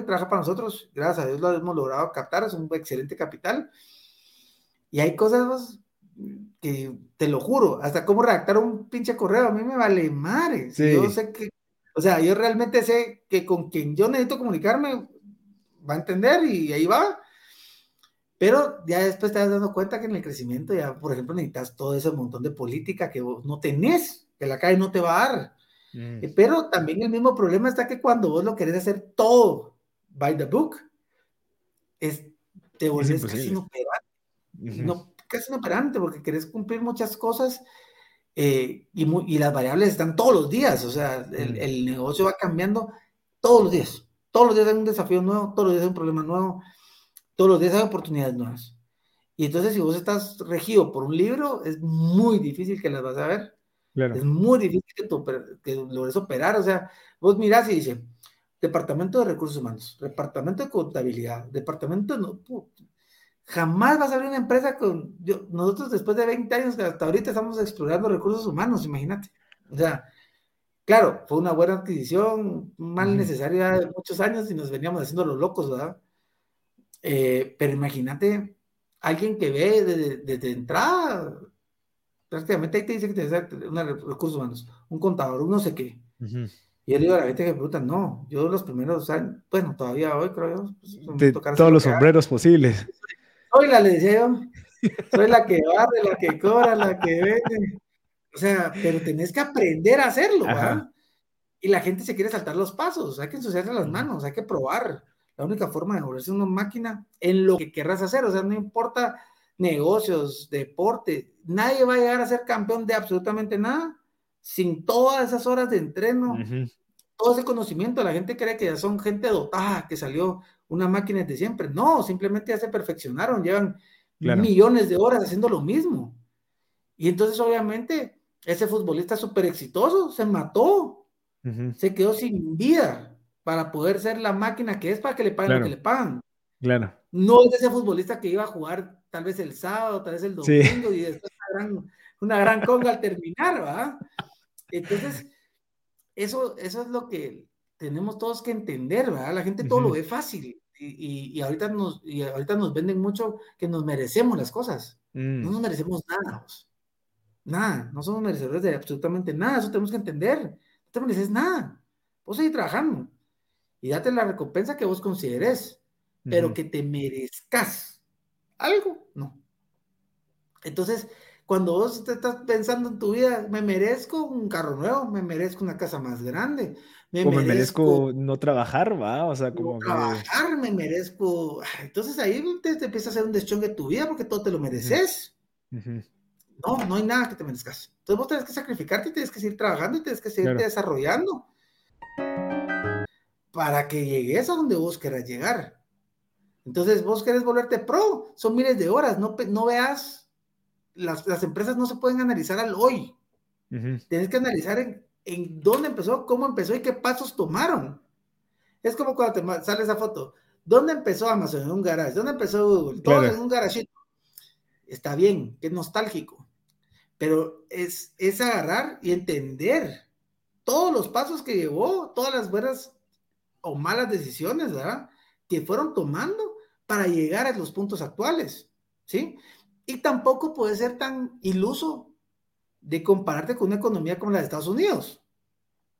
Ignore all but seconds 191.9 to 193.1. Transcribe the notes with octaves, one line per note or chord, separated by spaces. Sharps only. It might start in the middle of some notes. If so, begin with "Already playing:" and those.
A#5
C#4 F#4 D#5 E5
F#3
D4 G4 G5
E5 G5 D#6 F#6 G6 B6
G#2 G#4 E6 G6 G#6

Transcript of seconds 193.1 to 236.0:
para que llegues a donde vos quieras llegar. Entonces vos querés volverte pro, son miles de horas, no, no veas las, empresas no se pueden analizar al hoy. Tienes que analizar en, dónde empezó, cómo empezó y qué pasos tomaron. Es como cuando te sale esa foto. ¿Dónde empezó Amazon? En un garage. ¿Dónde empezó Google? Todo en un garajito. Está bien, que nostálgico. Pero es, es agarrar y entender todos los pasos que llevó, todas las buenas o malas decisiones, ¿verdad? Que fueron tomando para llegar a los puntos actuales, ¿sí? Y tampoco puede ser tan iluso de compararte con una economía como la de Estados Unidos.